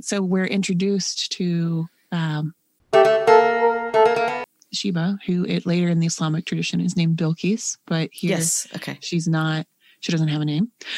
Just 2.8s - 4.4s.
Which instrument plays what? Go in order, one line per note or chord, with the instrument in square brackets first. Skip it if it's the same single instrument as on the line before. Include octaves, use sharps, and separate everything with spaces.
[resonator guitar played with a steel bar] A3 [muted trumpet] G4
[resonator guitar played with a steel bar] A3
[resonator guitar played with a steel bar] A#3 [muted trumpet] A4
[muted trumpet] A#4
[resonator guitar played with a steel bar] A3 [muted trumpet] A4
[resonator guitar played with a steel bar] A#3
A#3
B3